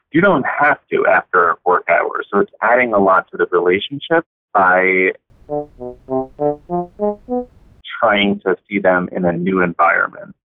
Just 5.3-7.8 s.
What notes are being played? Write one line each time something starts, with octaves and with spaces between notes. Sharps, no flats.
D3
B2
C3
D3
F3
G#3
B3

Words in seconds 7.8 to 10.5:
trying to see them in a new environment.